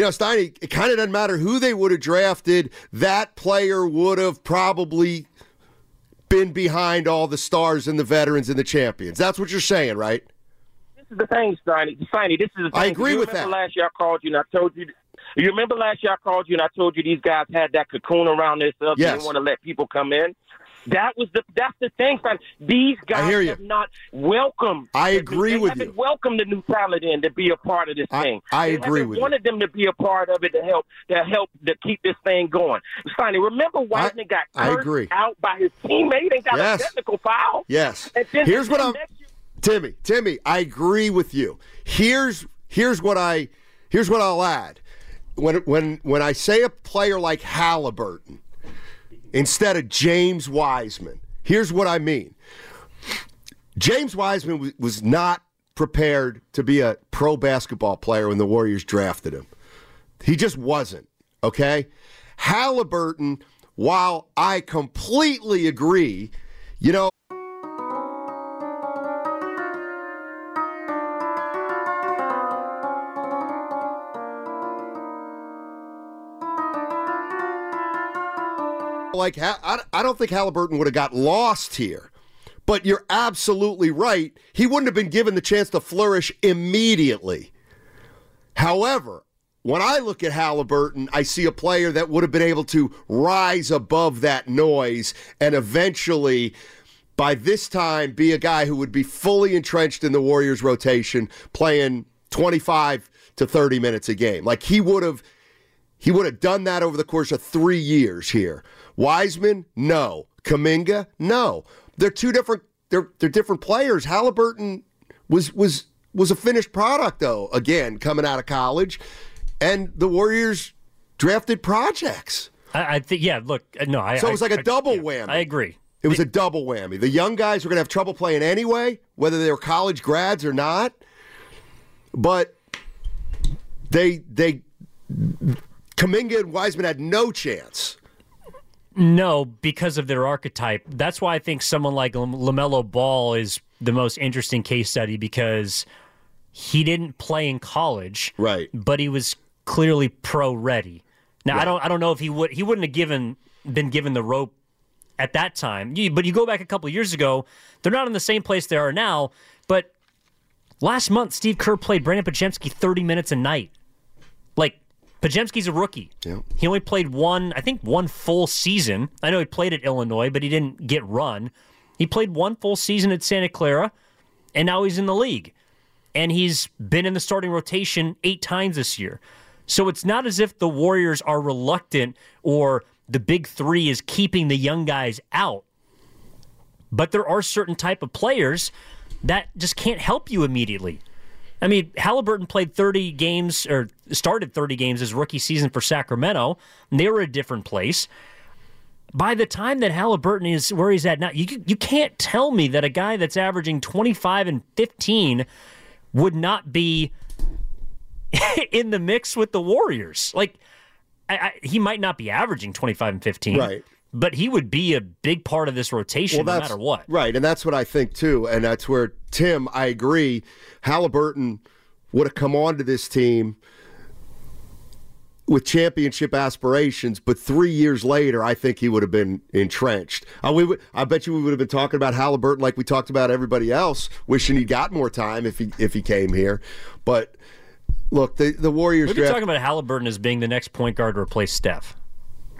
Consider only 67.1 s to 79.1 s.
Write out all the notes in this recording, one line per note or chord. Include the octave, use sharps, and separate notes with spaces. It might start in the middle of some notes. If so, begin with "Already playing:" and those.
F#4
D#4
B3
C4 C#4
D#4
D4
C#4
C#4
D4
D#4
F#4
F4
F4
D#4
D4
E4
E4
F#4
F4
F4
F#4
F4
C4
B3
C4
C#4
C#4
C4
C#4
D#4
D4
C#4
D4
A#3
E4
F4
E4
D#4
E4
D#4
D4
E4
F4
F#4
F4
E4
F4
F4
E4
D4
D4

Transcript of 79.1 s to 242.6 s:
like, I I don't think Halliburton would have got lost here. But you're absolutely right. He wouldn't have been given the chance to flourish immediately. However, when I look at Halliburton, I see a player that would have been able to rise above that noise and eventually, by this time, be a guy who would be fully entrenched in the Warriors rotation, playing 25 to 30 minutes a game. Like he would have. He would have done that over the course of three years here. Wiseman, no. Kuminga, no. They're two different. They're they're different players. Halliburton was was was a finished product though. Again, coming out of college, and the Warriors drafted projects. I, I think, yeah. Look, uh, no, I. So it was like a I- double yeah, whammy. I agree. It was a double whammy. The young guys were going to have trouble playing anyway, whether they were college grads or not. But they they Kuminga and Wiseman had no chance. No, because of their archetype. That's why I think someone like LaMelo Ball is the most interesting case study because he didn't play in college, Right. But he was clearly pro ready. Now I don't I don't know if he would he wouldn't have given been given the rope at that time. You- But you go back a couple years ago, they're not in the same place they are now. But last month, Steve Kerr played Brandon Podziemski 30 minutes a night. Like, Podziemski's a rookie. Yeah. He only played one, I think, one full season. I know he played at Illinois, but he didn't get run. He played one full season at Santa Clara, and now he's in the league. And he's been in the starting rotation eight times this year. So it's not as if the Warriors are reluctant or the big three is keeping the young guys out. But there are certain type of players that just can't help you immediately. I mean, Halliburton played 30 games or started 30 games his rookie season for Sacramento. And they were a different place. By the time that Halliburton is where he's at now, you you can't tell me that a guy that's averaging 25 and 15 would not be in the mix with the Warriors. Like, I, I, he might not be averaging 25 and 15. Right. But he would be a big part of this rotation no matter what. Right, and that's what I think too. And that's where Tim, I agree. Halliburton would have come onto this team with championship aspirations, but three years later, I think he would have been entrenched. Uh, we would, I bet you we would have been talking about Halliburton like we talked about everybody else, wishing he got more time if he if he came here. But look, the the Warriors. We've been draft- talking about Halliburton as being the next point guard to replace Steph.